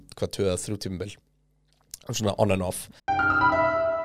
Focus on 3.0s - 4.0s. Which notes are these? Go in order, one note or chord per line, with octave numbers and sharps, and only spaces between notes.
G5
F6
E6
B5
E5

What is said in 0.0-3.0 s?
hvað, 2-3 tímabil? Svona on and off.